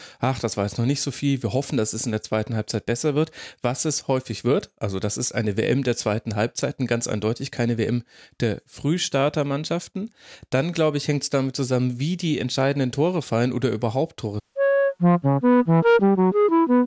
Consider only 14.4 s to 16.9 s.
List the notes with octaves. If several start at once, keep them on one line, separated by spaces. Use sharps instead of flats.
C#5
F3
C#3
B3
E3
A#4
G3
F#3
G#4
E4
B3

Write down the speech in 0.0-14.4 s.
ach, das war jetzt noch nicht so viel, wir hoffen, dass es in der zweiten Halbzeit besser wird. Was es häufig wird, also das ist eine WM der zweiten Halbzeiten, ganz eindeutig keine WM der Frühstartermannschaften. Dann, glaube ich, hängt es damit zusammen, wie die entscheidenden Tore fallen oder überhaupt Tore